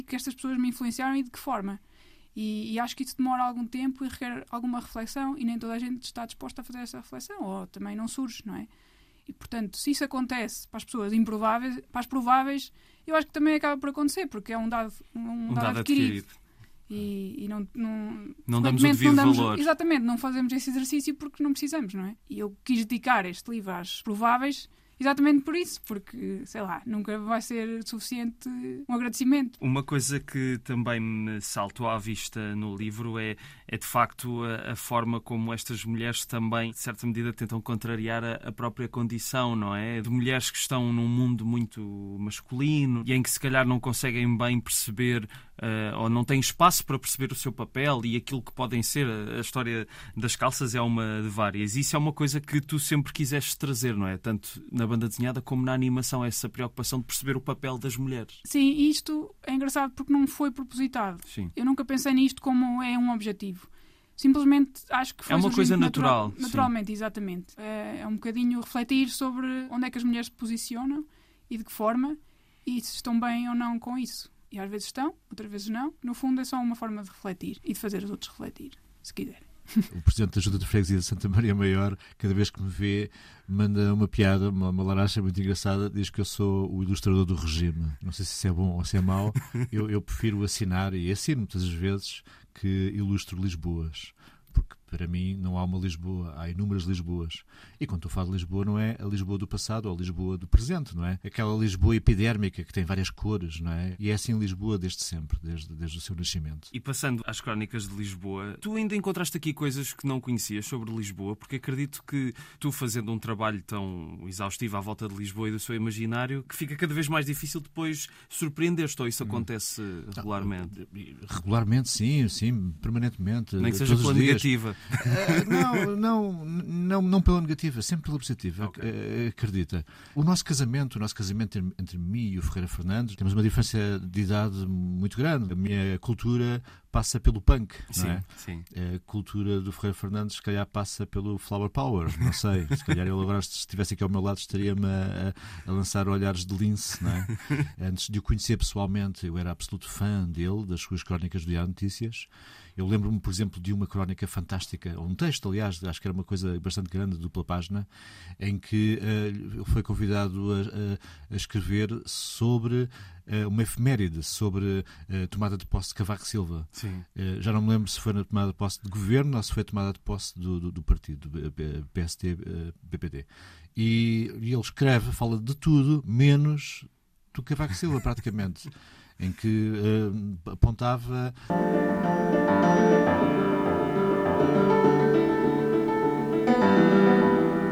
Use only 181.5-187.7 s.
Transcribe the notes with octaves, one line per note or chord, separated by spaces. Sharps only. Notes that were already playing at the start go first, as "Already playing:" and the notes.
Already playing: G2 F3 D4
A3
D4
G2
F3
A3
D4
G2
F3
A3
D4
F2
D3
G3
D4
F2
D3
G3
D4
F2
D3
G3
A4
D3
A3
E4
A4
D3
A3
E4
A4
D3
A3
E4
B3
G2
E3
G3
B3
G2
E3
G3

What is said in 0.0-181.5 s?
que estas pessoas me influenciaram e de que forma. E, e, acho que isso demora algum tempo e requer alguma reflexão e nem toda a gente está disposta a fazer essa reflexão, ou também não surge, não é? E, portanto, se isso acontece para as pessoas improváveis, para as prováveis, eu acho que também acaba por acontecer, porque é um dado, um, um dado, dado adquirido. adquirido. E, e, não, não, não damos o devido damos, valor. Exatamente, não fazemos esse exercício porque não precisamos, não é? E eu quis dedicar este livro às prováveis exatamente por isso, porque, sei lá, nunca vai ser suficiente um agradecimento. Uma coisa que também me saltou à vista no livro é, é de facto a, a forma como estas mulheres também, de certa medida, tentam contrariar a, a, própria condição, não é? De mulheres que estão num mundo muito masculino e em que se calhar não conseguem bem perceber uh, ou não têm espaço para perceber o seu papel e aquilo que podem ser. A, história das calças é uma de várias. Isso é uma coisa que tu sempre quiseste trazer, não é? Tanto na banda desenhada como na animação, essa preocupação de perceber o papel das mulheres. Sim, isto é engraçado porque não foi propositado. Sim. Eu nunca pensei nisto como é um objetivo. Simplesmente acho que foi É uma coisa natural. natural naturalmente, sim. exatamente. É, é um bocadinho refletir sobre onde é que as mulheres se posicionam e de que forma e se estão bem ou não com isso. E às vezes estão, outras vezes não. No fundo é só uma forma de refletir e de fazer os outros refletir, se quiserem. O presidente da Junta de Freguesia de Santa Maria Maior, cada vez que me vê, manda uma piada, uma, uma laracha muito engraçada, diz que eu sou o ilustrador do regime. Não sei se isso é bom ou se é mau. Eu, eu prefiro assinar, e assino muitas vezes, que ilustro Lisboas para mim não há uma Lisboa, há inúmeras Lisboas. E quando eu falo de Lisboa, não é a Lisboa do passado ou a Lisboa do presente, não é? Aquela Lisboa epidérmica que tem várias cores, não é? E é assim Lisboa desde sempre, desde, desde o seu nascimento. E passando às crónicas de Lisboa, tu ainda encontraste aqui coisas que não conhecias sobre Lisboa, porque acredito que tu fazendo um trabalho tão exaustivo à volta de Lisboa e do seu imaginário, que fica cada vez mais difícil depois surpreender-te, ou isso hum. acontece regularmente? Regularmente, sim, sim, permanentemente. Nem que seja pela negativa. Uh, não, não, não, não pela negativa, sempre pela positiva. Okay. Uh, acredita. O nosso casamento, o nosso casamento entre, entre mim e o Ferreira Fernandes, temos uma diferença de idade muito grande. A minha cultura passa pelo punk, sim, não é? Sim. A cultura do Ferreira Fernandes, se calhar, passa pelo Flower Power, não sei. Se calhar ele agora, se estivesse aqui ao meu lado, estaria-me a, a, lançar olhares de lince, não é? Antes de o conhecer pessoalmente, eu era absoluto fã dele, das suas crónicas do Diário Notícias. Eu lembro-me, por exemplo, de uma crónica fantástica, um texto, aliás, acho que era uma coisa bastante grande, dupla página, em que uh, ele foi convidado a, a, a escrever sobre uh, uma efeméride, sobre a uh, tomada de posse de Cavaco Silva. Uh, já não me lembro se foi na tomada de posse de governo ou se foi tomada de posse do, do, do partido, do PST-BPD. E, e ele escreve, fala de tudo, menos do Cavaco Silva, praticamente. em que uh, apontava